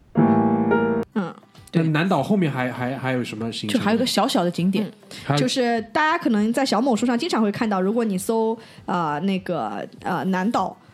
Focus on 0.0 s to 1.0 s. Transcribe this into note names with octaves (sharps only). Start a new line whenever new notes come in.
A2 E3 G3 A#3
A#4